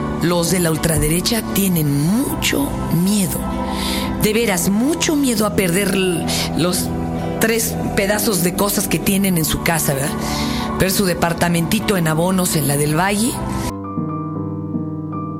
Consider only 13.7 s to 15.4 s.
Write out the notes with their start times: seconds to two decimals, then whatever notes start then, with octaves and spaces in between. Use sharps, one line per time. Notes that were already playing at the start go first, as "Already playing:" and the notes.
Already playing: G2 C6
13.84 D6
13.97 D#3
14.09 D6
14.35 G2
14.74 D#3
15.12 G2 D6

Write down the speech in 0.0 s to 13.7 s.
los de la ultraderecha tienen mucho miedo. De veras, mucho miedo a perder los tres pedazos de cosas que tienen en su casa, ¿verdad? Ver su departamentito en abonos en la del Valle,